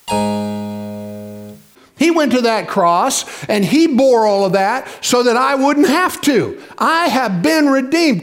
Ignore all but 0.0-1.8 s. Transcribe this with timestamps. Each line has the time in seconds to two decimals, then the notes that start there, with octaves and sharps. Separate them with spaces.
0.08 G#2 G#5 A#5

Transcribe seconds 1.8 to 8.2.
He went to that cross and he bore all of that so that I wouldn't have to. I have been redeemed.